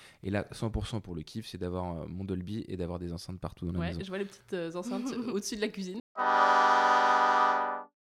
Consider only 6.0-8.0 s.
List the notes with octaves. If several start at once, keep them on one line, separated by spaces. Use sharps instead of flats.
G3 B3 D4 G#4 D#5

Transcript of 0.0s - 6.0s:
Et là, 100% pour le kiff, c'est d'avoir mon Dolby et d'avoir des enceintes partout dans la Ouais, maison. je vois les petites enceintes au-dessus de la cuisine.